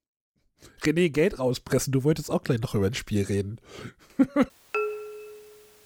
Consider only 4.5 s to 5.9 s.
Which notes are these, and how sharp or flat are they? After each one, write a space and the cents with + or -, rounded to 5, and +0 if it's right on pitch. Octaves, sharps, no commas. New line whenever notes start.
G#4 +30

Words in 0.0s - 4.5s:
René, Geld rauspressen. Du wolltest auch gleich noch über ein Spiel reden.